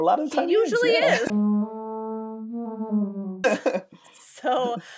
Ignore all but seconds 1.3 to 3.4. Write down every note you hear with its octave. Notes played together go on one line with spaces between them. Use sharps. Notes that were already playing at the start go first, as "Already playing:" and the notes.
Already playing: G#3
A3
A#3
A3
A3
G#3
G3
G3
F#3